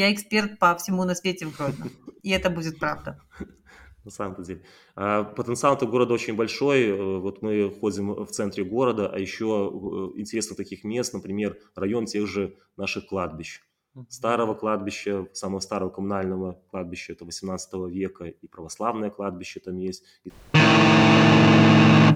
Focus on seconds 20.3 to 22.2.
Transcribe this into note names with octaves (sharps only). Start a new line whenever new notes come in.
A2 D#3